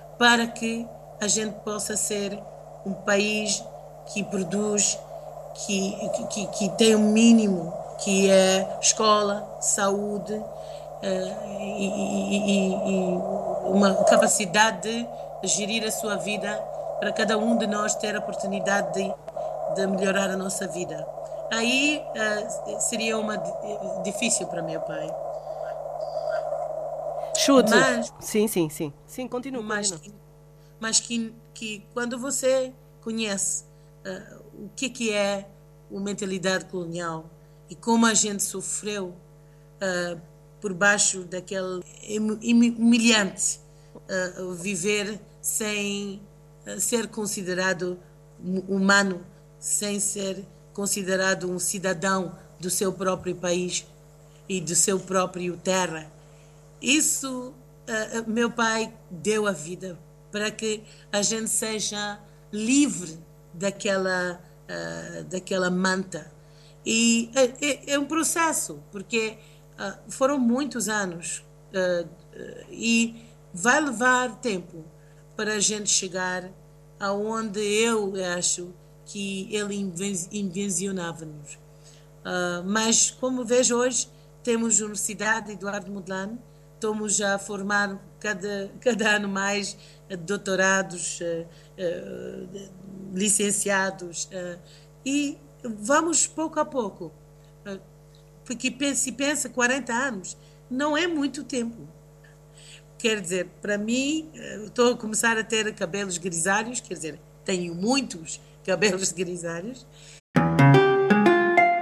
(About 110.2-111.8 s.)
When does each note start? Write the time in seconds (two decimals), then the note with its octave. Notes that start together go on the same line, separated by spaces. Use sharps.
110.36 E2
110.59 C#3
110.74 G4
111.10 G#3
111.26 F4
111.57 F5